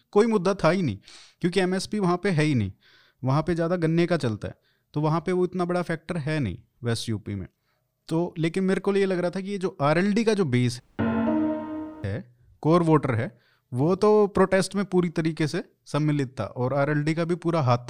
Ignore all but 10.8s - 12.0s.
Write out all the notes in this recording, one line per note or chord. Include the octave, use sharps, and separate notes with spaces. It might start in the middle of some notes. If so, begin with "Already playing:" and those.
F#1
D#4